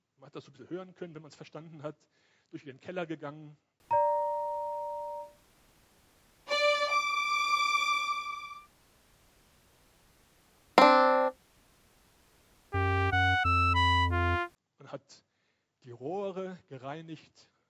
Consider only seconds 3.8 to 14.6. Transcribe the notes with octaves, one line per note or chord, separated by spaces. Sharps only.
D5 A#5
D5
D6
C4 D4
F#2 G4
F#2 F#5
F2 E6
B5
F4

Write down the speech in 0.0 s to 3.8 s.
man hat das so ein bisschen hören können, wenn man es verstanden hat, durch ihren Keller gegangen